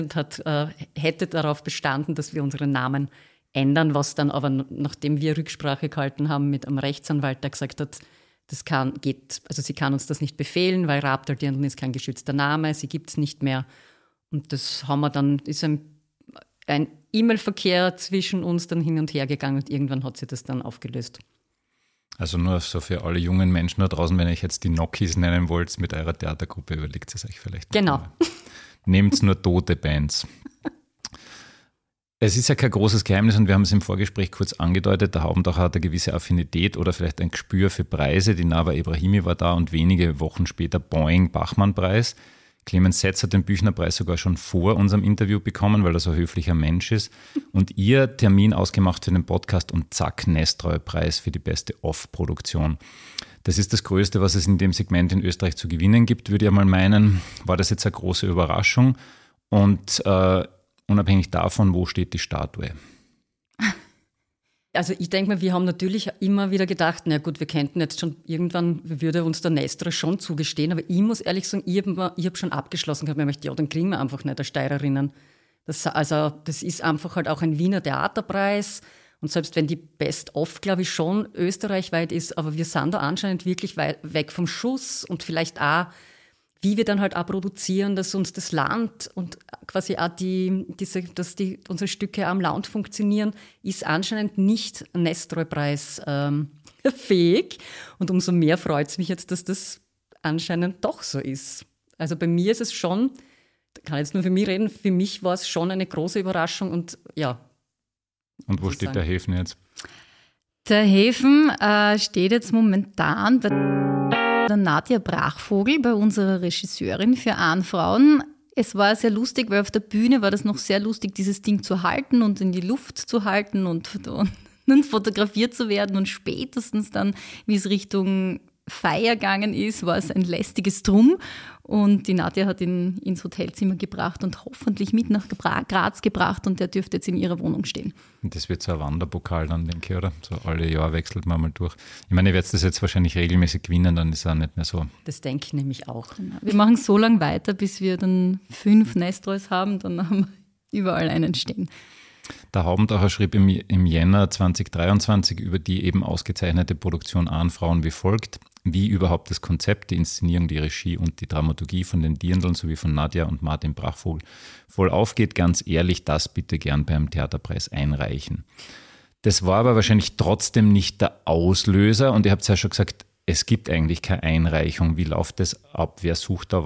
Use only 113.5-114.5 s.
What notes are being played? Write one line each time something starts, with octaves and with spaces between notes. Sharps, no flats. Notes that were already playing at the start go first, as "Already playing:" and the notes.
Already playing: C#3 G3 C#4 G#4 B4
A#3 C#4 G4 A#4